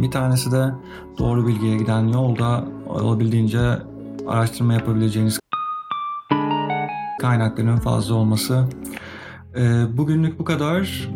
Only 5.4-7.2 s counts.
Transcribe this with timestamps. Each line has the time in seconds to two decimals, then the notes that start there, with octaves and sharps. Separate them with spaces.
5.53 D#6
5.91 D6
6.31 D3 G#3 D4 B5
6.51 A#5
6.70 F#5
6.89 G#5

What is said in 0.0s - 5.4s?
bir tanesi de doğru bilgiye giden yolda olabildiğince araştırma yapabileceğiniz